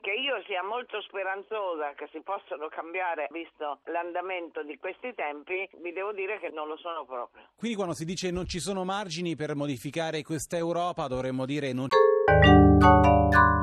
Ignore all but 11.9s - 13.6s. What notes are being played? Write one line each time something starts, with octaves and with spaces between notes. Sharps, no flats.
G#4 A4 C5 A#5 C#6
D#2 G#2 D#3 D5
G3 D4 G4 F#5
C#5 F#5 A5 C#6 D#6 F#6
D5 F5 B5
B5 C6 D6 F#6 G#6 A6